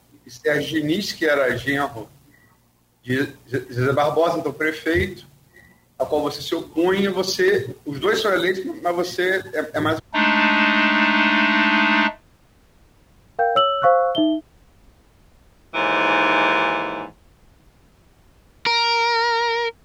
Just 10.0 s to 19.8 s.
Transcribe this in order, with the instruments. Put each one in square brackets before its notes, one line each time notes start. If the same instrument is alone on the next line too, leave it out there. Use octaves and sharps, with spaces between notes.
[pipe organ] G#3 A3 D4 D#4
[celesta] A#4 F5 G5 G6
C#5 E6 F#7
C5 F5 C#6 E6 F#6
D#4 E5 G7
[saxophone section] D#2 G#2 E3
[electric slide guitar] A#4